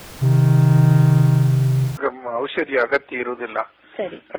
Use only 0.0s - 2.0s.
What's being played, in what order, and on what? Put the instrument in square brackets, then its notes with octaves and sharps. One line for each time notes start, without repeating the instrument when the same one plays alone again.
[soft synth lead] C3 [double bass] D#3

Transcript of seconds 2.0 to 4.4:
ಔಷಧಿ ಅಗತ್ಯ ಇರುವುದಿಲ್ಲ. ಸರಿ.